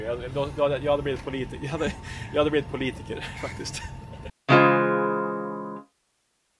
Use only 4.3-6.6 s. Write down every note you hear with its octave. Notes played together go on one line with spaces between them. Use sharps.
C#3 E3 G#3 D4 F4 C5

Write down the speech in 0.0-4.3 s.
Jag, jag, jag, hade- blivit politiker. Jag, hade, jag hade blivit politiker faktiskt.